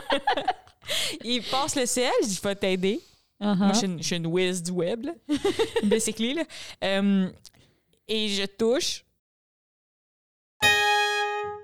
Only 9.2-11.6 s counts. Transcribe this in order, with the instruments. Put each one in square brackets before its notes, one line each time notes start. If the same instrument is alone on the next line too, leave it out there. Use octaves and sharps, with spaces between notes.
[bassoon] G#4 [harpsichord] D#5 [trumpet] G#5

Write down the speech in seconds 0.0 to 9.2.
il passe le dis, je vais t'aider. Uh-huh. Moi, je suis une, je suis une whiz du web, là. basically. Là. Et je touche